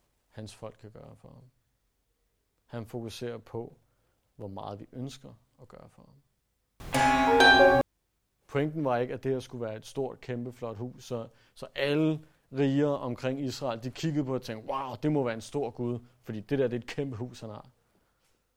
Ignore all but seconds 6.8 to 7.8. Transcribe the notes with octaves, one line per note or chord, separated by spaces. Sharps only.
C3 C#4
A#4
F#4 G5
C#5